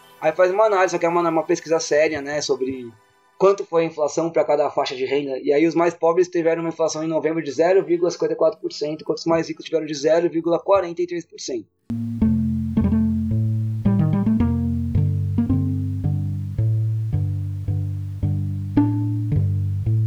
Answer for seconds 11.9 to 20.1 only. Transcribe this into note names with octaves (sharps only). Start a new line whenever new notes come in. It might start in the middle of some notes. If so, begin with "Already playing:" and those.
Already playing: A2 A#3
F2 C3 A3
F2 C3 G3 A3
A3
A2
A2 G3
D#3
G3
A3
F2 C3 A#3
G2 D3
A#3
G2 D3 C4
G2 D3
A2
G2 D3
G2 D3
G2 D3
A2 D4
G2 D3
A2